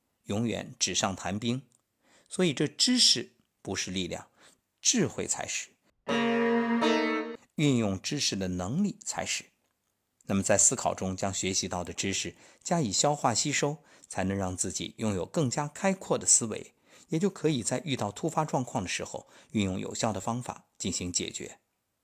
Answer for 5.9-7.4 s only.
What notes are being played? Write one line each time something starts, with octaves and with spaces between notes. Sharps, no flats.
C#3 A#3
A3 D#4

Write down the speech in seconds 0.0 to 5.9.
永远纸上谈兵。所以，这知识不是力量。智慧才是